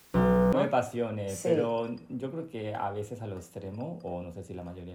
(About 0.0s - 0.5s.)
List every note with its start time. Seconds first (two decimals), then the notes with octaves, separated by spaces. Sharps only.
0.14 B1